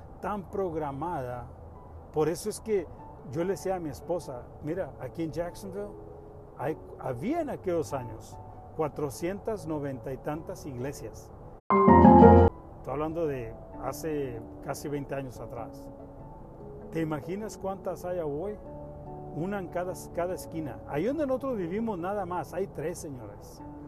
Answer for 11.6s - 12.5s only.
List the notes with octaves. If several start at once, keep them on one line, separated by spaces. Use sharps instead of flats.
G3 C6
F2 A#5
F2 G#5
F2 A#4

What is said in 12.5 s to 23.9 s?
Estoy hablando de hace casi 20 años atrás. ¿Te imaginas cuántas hay hoy? Una en cada, cada esquina. Ahí donde nosotros vivimos nada más, hay tres, señores.